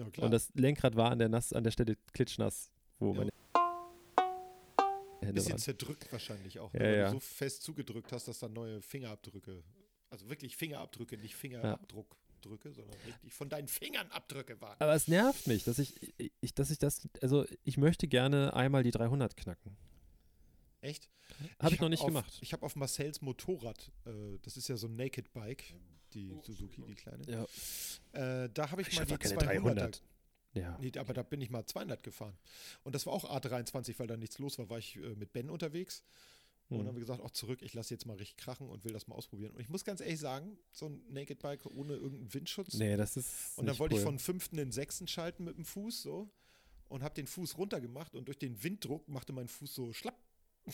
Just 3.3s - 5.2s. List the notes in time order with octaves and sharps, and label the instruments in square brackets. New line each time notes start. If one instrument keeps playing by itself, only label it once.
[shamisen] F4
F#4
G4